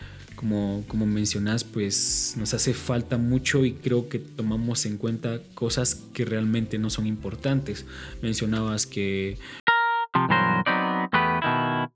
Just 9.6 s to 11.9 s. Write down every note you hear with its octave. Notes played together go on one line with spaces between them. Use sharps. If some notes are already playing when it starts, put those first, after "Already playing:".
A#4
C3 F3
B1 G2 E3 F#3 A#4 C5
F#3 B3 C4 D#4 D5
E2 A3 B3 G4 B4
B2 D#3 E4